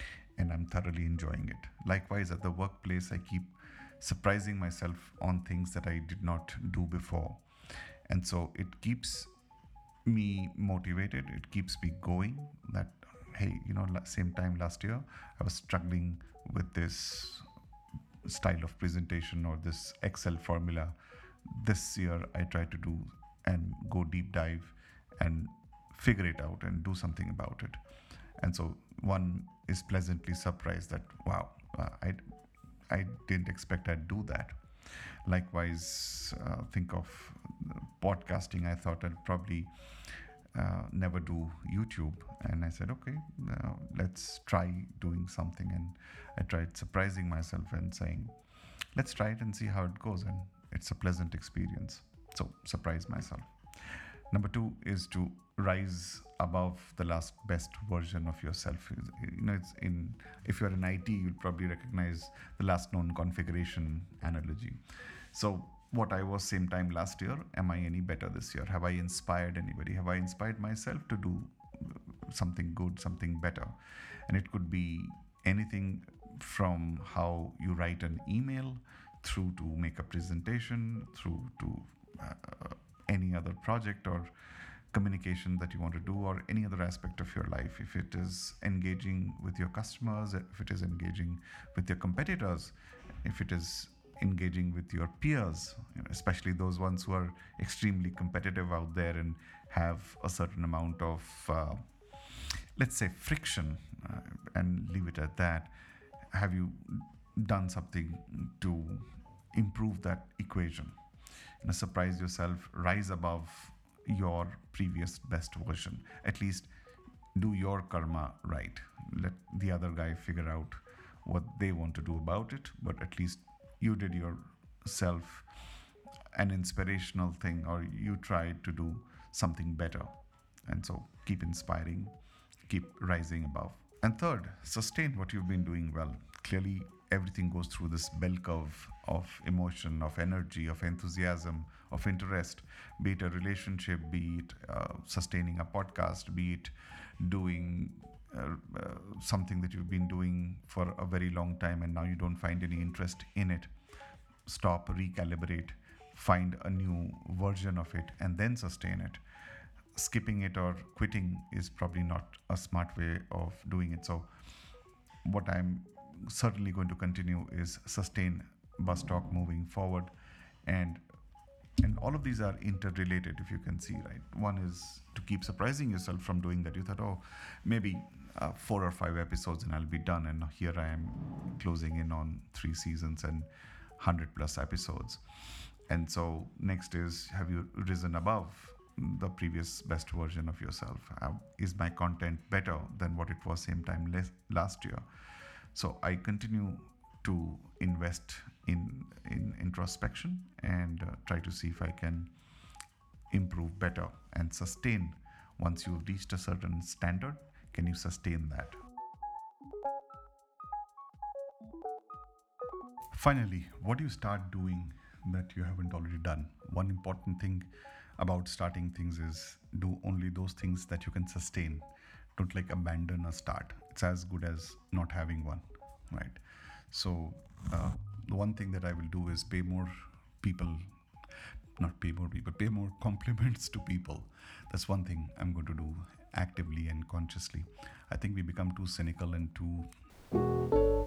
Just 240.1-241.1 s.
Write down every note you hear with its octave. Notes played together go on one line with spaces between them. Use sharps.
E1 G#3 F#4
G1 D4 A4 C#5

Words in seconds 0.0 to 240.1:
and I'm thoroughly enjoying it. Likewise, at the workplace, I keep surprising myself on things that I did not do before. And so it keeps me motivated, it keeps me going. That, hey, you know, same time last year, I was struggling with this style of presentation or this Excel formula. This year, I try to do and go deep dive and figure it out and do something about it. And so one is pleasantly surprised that, wow, uh, I, I didn't expect I'd do that. Likewise, uh, think of podcasting. I thought I'd probably uh, never do YouTube. And I said, okay, uh, let's try doing something. And I tried surprising myself and saying, let's try it and see how it goes. And it's a pleasant experience. So, surprise myself. Number two is to rise above the last best version of yourself. You know, it's in if you're in IT, you'll probably recognize the last known configuration analogy. So what I was same time last year, am I any better this year? Have I inspired anybody? Have I inspired myself to do something good, something better? And it could be anything from how you write an email through to make a presentation, through to uh, any other project or communication that you want to do or any other aspect of your life. If it is engaging with your customers if it is engaging with your competitors if it is engaging with your peers especially those ones who are extremely competitive out there and have a certain amount of uh, let's say friction uh, and leave it at that have you done something to improve that equation you know, surprise yourself, rise above your previous best version. At least do your karma right. Let the other guy figure out what they want to do about it, but at least you did yourself an inspirational thing or you tried to do something better. And so keep inspiring, keep rising above. And third, sustain what you've been doing well. Clearly, everything goes through this bell curve of emotion, of energy, of enthusiasm, of interest, be it a relationship, be it uh, sustaining a podcast, be it doing uh, uh, something that you've been doing for a very long time and now you don't find any interest in it. Stop, recalibrate, find a new version of it, and then sustain it. Skipping it or quitting is probably not a smart way of doing it. So, what I'm certainly going to continue is sustain bus talk moving forward. And and all of these are interrelated if you can see right? One is to keep surprising yourself from doing that. You thought oh maybe uh, four or five episodes and i'll be done. And here i am closing in on three seasons and 100 plus episodes. And so next is have you risen above the previous best version of yourself? Uh, is my content better than what it was same time last year so I continue to invest in in introspection and uh, try to see if I can improve better and sustain. Once you've reached a certain standard, can you sustain that? Finally, what do you start doing that you haven't already done? One important thing about starting things is do only those things that you can sustain don't like abandon a start it's as good as not having one right? So uh, the one thing that i will do is pay more people not pay more people pay more compliments to people. That's one thing i'm going to do actively and consciously. I think we become too cynical and too